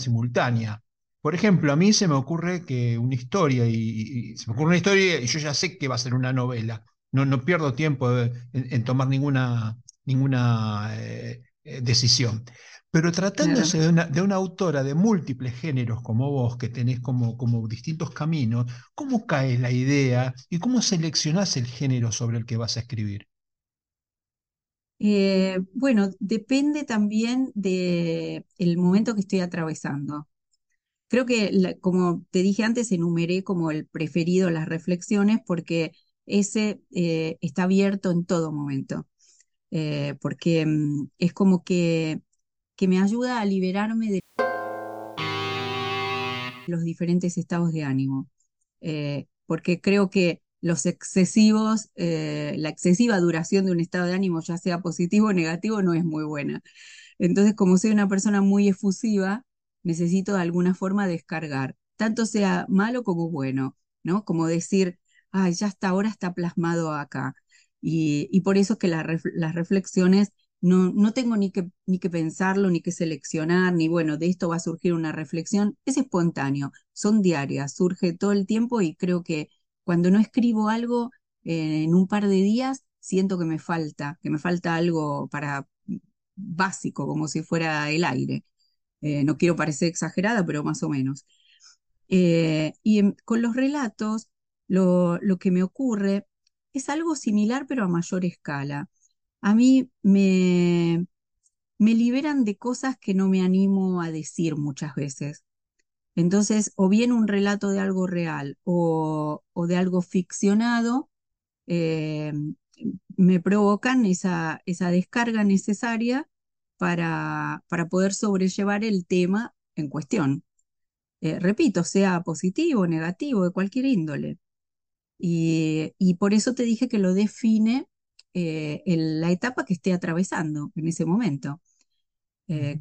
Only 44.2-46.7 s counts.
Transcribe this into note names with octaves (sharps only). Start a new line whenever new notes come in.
A2 G#4 C5 F5 F#5
G#2 B2 D#3 G4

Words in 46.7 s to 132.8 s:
los diferentes estados de ánimo, eh, porque creo que los excesivos, eh, la excesiva duración de un estado de ánimo, ya sea positivo o negativo, no es muy buena. Entonces, como soy una persona muy efusiva, necesito de alguna forma descargar, tanto sea malo como bueno, ¿no? Como decir, ay, ya hasta ahora está plasmado acá. Y por eso es que las reflexiones no, no tengo ni que, ni que pensarlo, ni que seleccionar, ni bueno, de esto va a surgir una reflexión. Es espontáneo, son diarias, surge todo el tiempo y creo que cuando no escribo algo eh, en un par de días, siento que me falta, que me falta algo para básico, como si fuera el aire. Eh, no quiero parecer exagerada, pero más o menos. Eh, y con los relatos, lo, lo, que me ocurre es algo similar, pero a mayor escala. A mí me, me liberan de cosas que no me animo a decir muchas veces. Entonces, o bien un relato de algo real o, o de algo ficcionado, eh, me provocan esa, esa descarga necesaria para, para, poder sobrellevar el tema en cuestión. Eh, repito, sea positivo, negativo, de cualquier índole. Y, y, por eso te dije que lo define eh, en la etapa que esté atravesando en ese momento. Eh,